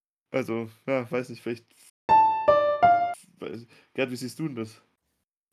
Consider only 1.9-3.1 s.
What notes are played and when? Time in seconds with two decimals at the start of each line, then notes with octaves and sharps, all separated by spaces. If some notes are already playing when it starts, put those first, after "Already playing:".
2.09 A5
2.48 D5
2.83 F5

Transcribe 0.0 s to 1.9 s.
Also, ja, weiß nicht, vielleicht.